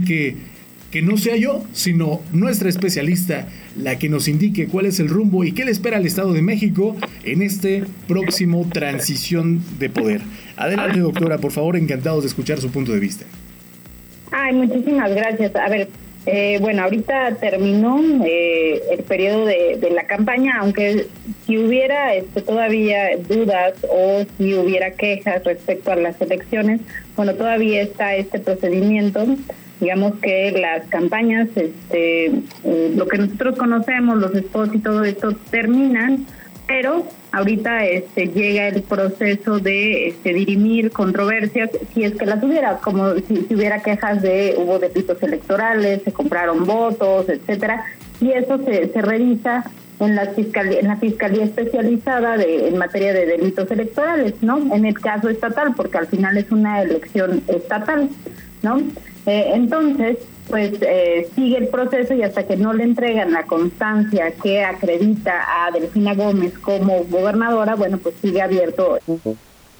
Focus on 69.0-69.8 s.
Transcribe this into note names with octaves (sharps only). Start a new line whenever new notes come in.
E3
A2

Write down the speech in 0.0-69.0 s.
que que no sea yo, sino nuestra especialista la que nos indique cuál es el rumbo y qué le espera al Estado de México en este próximo transición de poder. Adelante, doctora, por favor, encantados de escuchar su punto de vista. Ay, muchísimas gracias. A ver, eh, bueno, ahorita terminó eh, el periodo de, la campaña, aunque si hubiera este, todavía dudas o si hubiera quejas respecto a las elecciones, bueno, todavía está este procedimiento digamos que las campañas, este, eh, lo que nosotros conocemos, los spots y todo esto terminan, pero ahorita este llega el proceso de este, dirimir controversias, si es que las hubiera, como si, hubiera quejas de hubo delitos electorales, se compraron votos, etcétera, y eso se, se revisa en la fiscalía, en la fiscalía especializada de, en materia de delitos electorales, ¿no? En el caso estatal, porque al final es una elección estatal, ¿no? Eh, entonces, pues eh, sigue el proceso y hasta que no le entregan la constancia que acredita a Delfina Gómez como gobernadora, bueno, pues sigue abierto